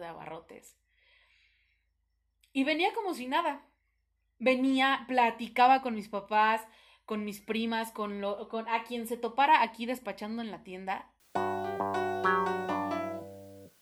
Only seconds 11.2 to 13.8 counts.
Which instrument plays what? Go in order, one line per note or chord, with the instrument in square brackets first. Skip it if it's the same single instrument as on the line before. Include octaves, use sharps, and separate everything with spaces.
[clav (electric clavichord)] G2 [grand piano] F#4
[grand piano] G4
[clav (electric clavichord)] G2
[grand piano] F#4
[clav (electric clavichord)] F#3 [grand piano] G4
[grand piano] F#4
[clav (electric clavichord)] G2 [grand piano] D4
[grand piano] E4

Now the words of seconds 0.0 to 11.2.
de abarrotes. Y venía como si nada. Venía, platicaba con mis papás, con mis primas, con, lo, con a quien se topara aquí despachando en la tienda,